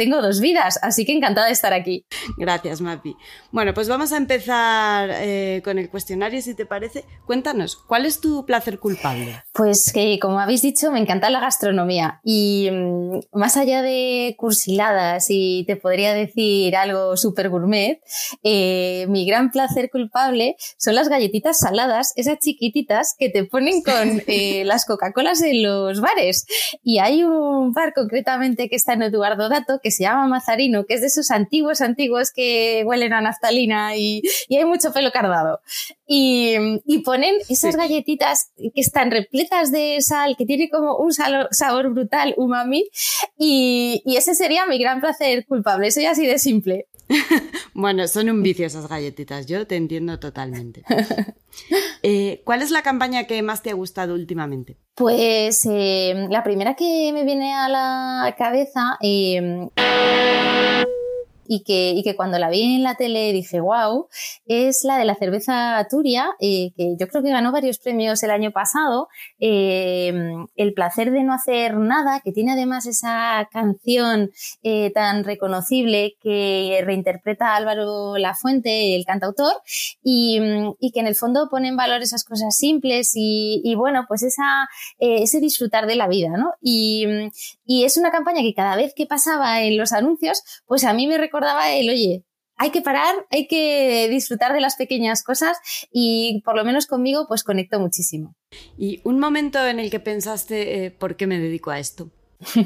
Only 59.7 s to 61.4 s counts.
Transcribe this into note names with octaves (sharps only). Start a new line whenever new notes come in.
G#2 B3 B4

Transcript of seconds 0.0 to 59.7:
tengo dos vidas, así que encantada de estar aquí. Gracias, Mapi. Bueno, pues vamos a empezar eh, con el cuestionario, si te parece. Cuéntanos, ¿cuál es tu placer culpable? Pues que, como habéis dicho, me encanta la gastronomía y mm, más allá de cursiladas y te podría decir algo súper gourmet, eh, mi gran placer culpable son las galletitas saladas esas chiquititas que te ponen con eh, las Coca-Colas en los bares. Y hay un bar concretamente que está en Eduardo Dato que se llama Mazarino, que es de esos antiguos, antiguos que huelen a naftalina y, hay mucho pelo cardado. Y, ponen esas galletitas que están repletas de sal, que tiene como un sabor brutal, umami, y, y ese sería mi gran placer culpable. Soy así de simple. bueno, son un vicio esas galletitas, yo te entiendo totalmente. Eh, ¿Cuál es la campaña que más te ha gustado últimamente? Pues eh, la primera que me viene a la cabeza eh,